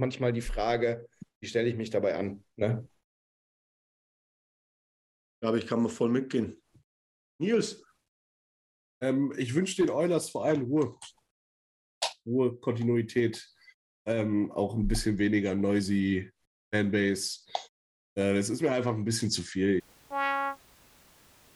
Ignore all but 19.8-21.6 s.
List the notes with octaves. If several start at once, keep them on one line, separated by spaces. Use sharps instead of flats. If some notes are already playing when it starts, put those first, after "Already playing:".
C#4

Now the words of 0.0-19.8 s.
manchmal die Frage, wie stelle ich mich dabei an? Ne? Ja, aber ich kann mal voll mitgehen. Nils? Ähm, ich wünsche den Eulers vor allem Ruhe. Ruhe, Kontinuität, ähm, auch ein bisschen weniger noisy Fanbase. Äh, es ist mir einfach ein bisschen zu viel.